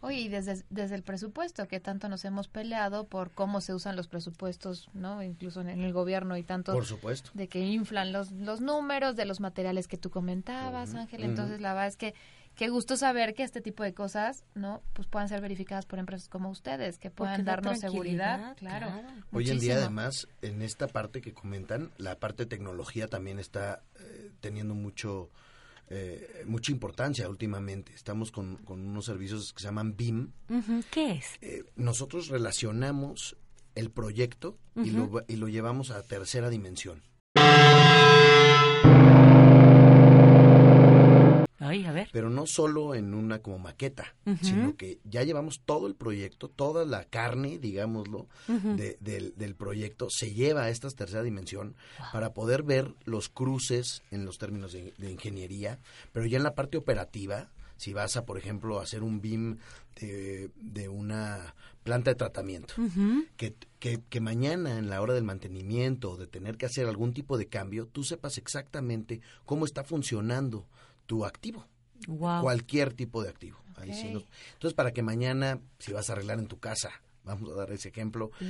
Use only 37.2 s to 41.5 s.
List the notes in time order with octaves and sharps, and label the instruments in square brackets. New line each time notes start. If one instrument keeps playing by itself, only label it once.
[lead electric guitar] A4 F#5
[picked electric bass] C3 D#3